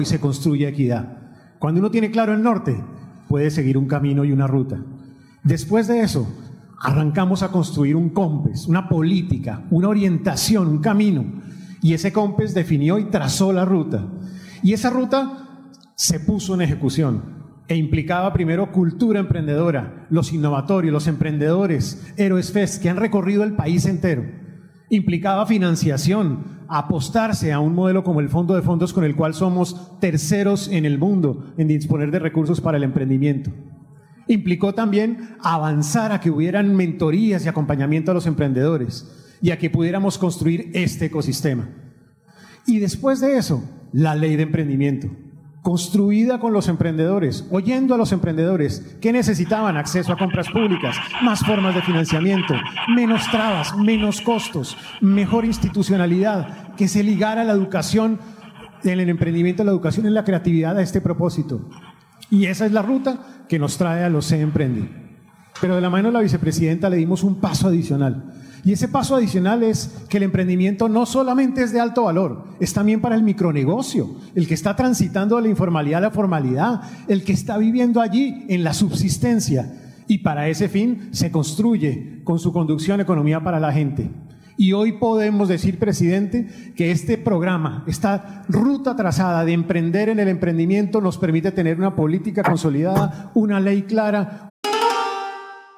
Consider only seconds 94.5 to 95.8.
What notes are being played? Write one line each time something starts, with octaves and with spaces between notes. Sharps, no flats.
G#4
A4
A#4
G4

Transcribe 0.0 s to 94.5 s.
y se construya equidad. Cuando uno tiene claro el norte, puede seguir un camino y una ruta. Después de eso, arrancamos a construir un COMPES, una política, una orientación, un camino. Y ese COMPES definió y trazó la ruta. Y esa ruta se puso en ejecución e implicaba primero cultura emprendedora, los innovatorios, los emprendedores, Héroes Fest, que han recorrido el país entero. Implicaba financiación, apostarse a un modelo como el Fondo de Fondos con el cual somos terceros en el mundo en disponer de recursos para el emprendimiento. Implicó también avanzar a que hubieran mentorías y acompañamiento a los emprendedores y a que pudiéramos construir este ecosistema. Y después de eso, la ley de emprendimiento construida con los emprendedores, oyendo a los emprendedores que necesitaban acceso a compras públicas, más formas de financiamiento, menos trabas, menos costos, mejor institucionalidad, que se ligara la educación, en el emprendimiento, la educación en la creatividad a este propósito. Y esa es la ruta que nos trae a los Se Emprende. Pero de la mano de la vicepresidenta le dimos un paso adicional y ese paso adicional es que el emprendimiento no solamente es de alto valor, es también para el micronegocio, el que está transitando de la informalidad a la formalidad, el que está viviendo allí en la subsistencia. Y para ese fin se construye con su conducción economía para la gente. Y hoy podemos decir, presidente, que este programa, esta ruta trazada de emprender en el emprendimiento nos permite tener una política consolidada, una ley clara,